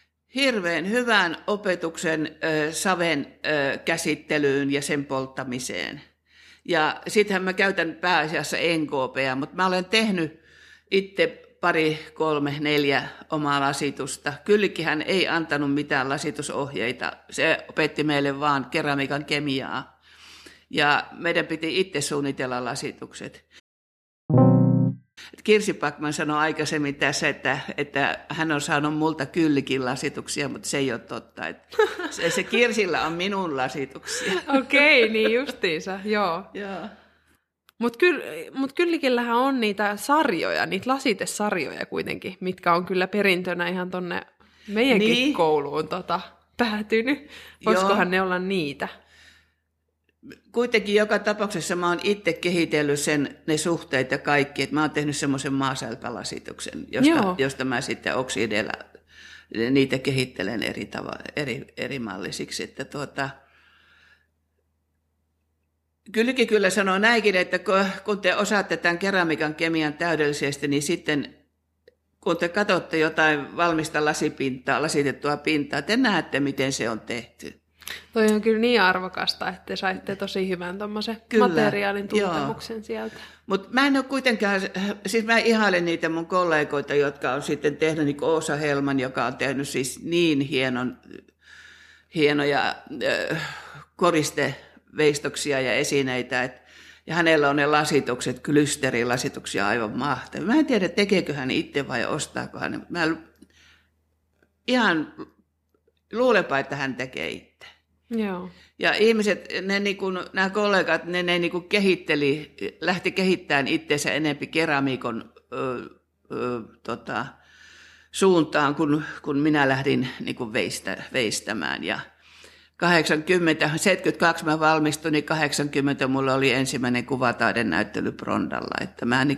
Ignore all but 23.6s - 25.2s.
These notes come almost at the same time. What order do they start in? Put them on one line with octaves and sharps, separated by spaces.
D#3 B2 C4 F#3